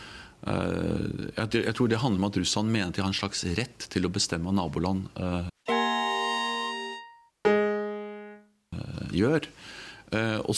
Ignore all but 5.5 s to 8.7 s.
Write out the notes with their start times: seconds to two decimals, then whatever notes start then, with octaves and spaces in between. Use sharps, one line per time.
5.68 A#3 G4 A#4 E5 F#5 G#5 A#5 C6
7.45 G#3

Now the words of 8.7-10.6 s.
gjør. Og